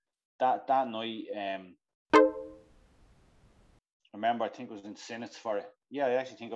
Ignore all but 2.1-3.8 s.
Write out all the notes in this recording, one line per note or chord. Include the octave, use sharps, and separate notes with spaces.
D#4 A4 C5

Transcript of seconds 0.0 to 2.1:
that that night. Um,